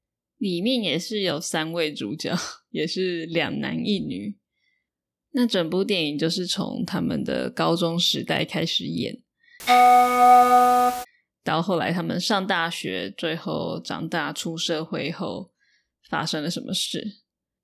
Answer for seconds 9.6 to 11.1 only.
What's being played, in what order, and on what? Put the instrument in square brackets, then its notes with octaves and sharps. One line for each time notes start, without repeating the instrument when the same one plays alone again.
[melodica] B3 [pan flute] F#5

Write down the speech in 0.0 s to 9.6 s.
里面也是有三位主角，也是两男一女。那整部电影就是从他们的高中时代开始演，